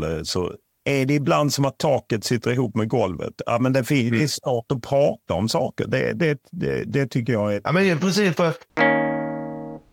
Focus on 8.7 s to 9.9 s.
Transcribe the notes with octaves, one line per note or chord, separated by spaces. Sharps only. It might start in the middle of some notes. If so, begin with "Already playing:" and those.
D#3 A#3 C#4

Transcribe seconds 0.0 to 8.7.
eh, så är det ibland som att taket sitter ihop med golvet. Ja, men det, är mm. svårt att prata om saker. Det, det, det, det tycker jag är... Ja, men precis. För